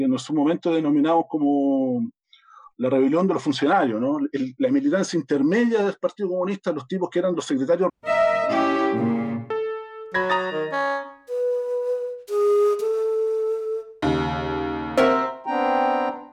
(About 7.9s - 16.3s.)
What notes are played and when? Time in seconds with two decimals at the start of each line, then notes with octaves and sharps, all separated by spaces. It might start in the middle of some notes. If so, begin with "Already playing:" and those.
8.05 A#4 D#5 E5
8.47 C#4 E4 G4
8.95 A#2 C#3
9.50 A4
10.14 F#3 B5 G#6 A#6
10.30 A#5 D#6 A6
10.52 D#3
10.72 C#4
11.29 B4
12.29 G#4
12.81 A4
14.02 D#2 C#3
14.98 C4 F#4 A#4 E5
15.46 B3 C4 D4 G5 A#5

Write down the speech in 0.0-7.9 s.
que en su momento denominamos como la rebelión de los funcionarios, ¿no? la militancia intermedia del Partido Comunista, los tipos que eran los secretarios